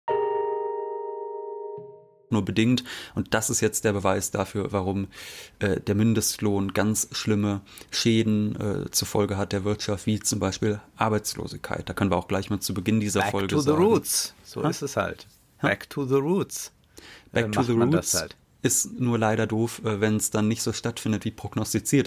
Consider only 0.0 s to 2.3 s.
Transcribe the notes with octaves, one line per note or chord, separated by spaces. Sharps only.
G4 G#4 A#4 D#5 A#5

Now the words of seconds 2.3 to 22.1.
nur bedingt. Und das ist jetzt der Beweis dafür, warum äh, der Mindestlohn ganz schlimme Schäden äh, zur Folge hat der Wirtschaft, wie zum Beispiel Arbeitslosigkeit. Da können wir auch gleich mal zu Beginn dieser Back Folge to the sagen. roots. So ha? ist es halt. Back to the roots. Back äh, to the roots. Halt. Ist nur leider doof, äh, wenn es dann nicht so stattfindet wie prognostiziert.